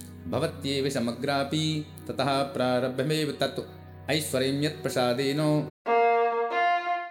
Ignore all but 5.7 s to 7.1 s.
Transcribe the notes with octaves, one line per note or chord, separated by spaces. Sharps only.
A#3
F4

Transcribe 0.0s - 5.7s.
भवत्येव समग्रापि ततः प्रारभ्यमेव तत्। ऐश्वर्यं यत्प्रसादेन